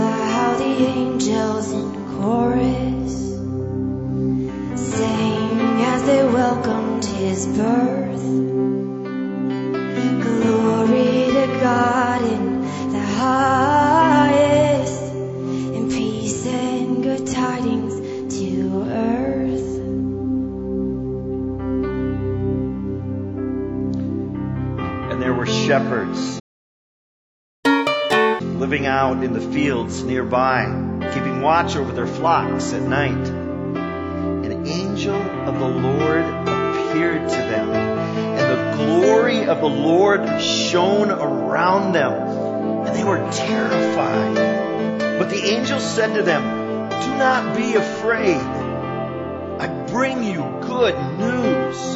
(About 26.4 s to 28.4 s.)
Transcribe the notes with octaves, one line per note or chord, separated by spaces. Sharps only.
C#4 A#4
D5
A3 F#4 A4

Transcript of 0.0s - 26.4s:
how the angels in chorus welcomed his birth. Glory to God in the highest, and peace and good tidings to earth. And there were shepherds